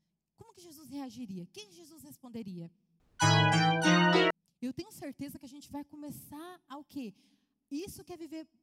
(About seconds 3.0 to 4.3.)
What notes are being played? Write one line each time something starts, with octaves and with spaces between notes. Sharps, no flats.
A2 D#3 G#5 B5 F#6
E3 G5
F3 D#4 A#5 F#6
E4 F#4 A#4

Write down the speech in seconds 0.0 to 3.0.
Como que Jesus reagiria? O que Jesus responderia?